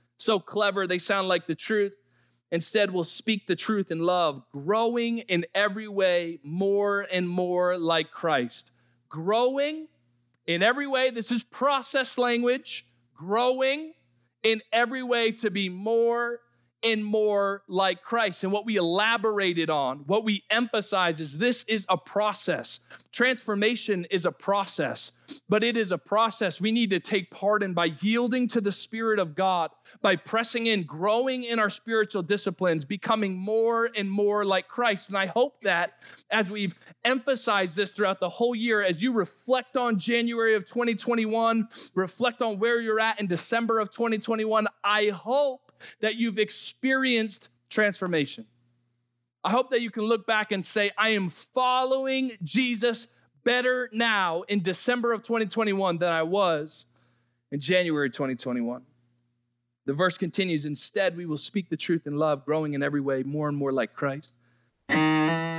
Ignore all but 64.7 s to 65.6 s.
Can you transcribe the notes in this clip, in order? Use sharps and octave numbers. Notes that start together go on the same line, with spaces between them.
D#3
E3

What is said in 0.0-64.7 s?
So clever, they sound like the truth. Instead, we'll speak the truth in love, growing in every way more and more like Christ. Growing in every way. This is process language. Growing in every way to be more and more like Christ. And what we elaborated on, what we emphasize is this is a process. Transformation is a process, but it is a process we need to take part in by yielding to the Spirit of God, by pressing in, growing in our spiritual disciplines, becoming more and more like Christ. And I hope that as we've emphasized this throughout the whole year, as you reflect on January of 2021, reflect on where you're at in December of 2021, I hope that you've experienced transformation. I hope that you can look back and say, I am following Jesus better now in December of 2021 than I was in January 2021. The verse continues Instead, we will speak the truth in love, growing in every way more and more like Christ,